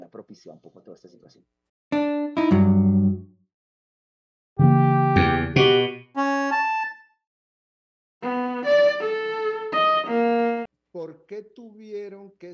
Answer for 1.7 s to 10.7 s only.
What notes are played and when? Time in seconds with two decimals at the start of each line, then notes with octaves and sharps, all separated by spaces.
1.92 D4
2.37 D#4 E4
2.51 G2 F#3
4.59 C#3 E3 A#3 G4
5.16 E2
5.56 B2 F#4 G4
6.16 C#4
6.51 A5
8.22 B3
8.66 D5
9.01 A4
9.72 D#5
10.08 A#3